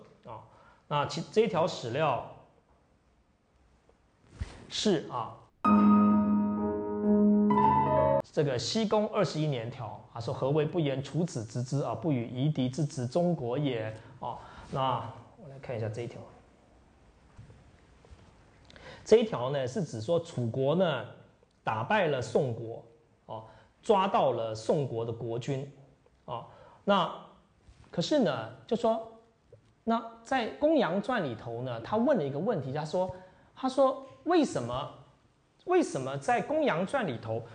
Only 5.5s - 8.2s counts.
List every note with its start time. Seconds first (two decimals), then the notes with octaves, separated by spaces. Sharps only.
5.65 G#2 D#6
6.11 G#2
6.57 G#3
7.03 G#3
7.50 C#3 B5
7.57 A5
7.64 B5
7.86 D#5
7.96 C#5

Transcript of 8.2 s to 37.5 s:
这个西宫二十一年条啊，说何为不言楚子之之啊，不与夷狄之子中国也哦。那我来看一下这一条，这一条呢是指说楚国呢打败了宋国啊，抓到了宋国的国君啊。那可是呢，就说那在公羊传里头呢，他问了一个问题，他说他说为什么？为什么在《公羊传》里头，